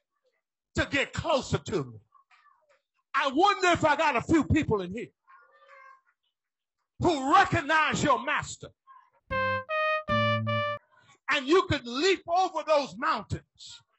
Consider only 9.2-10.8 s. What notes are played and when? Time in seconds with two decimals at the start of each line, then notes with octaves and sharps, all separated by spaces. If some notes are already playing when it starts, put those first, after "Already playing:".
9.30 G2 C5
9.70 D#5
10.09 A2 D5
10.47 D5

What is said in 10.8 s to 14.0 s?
and you could leap over those mountains,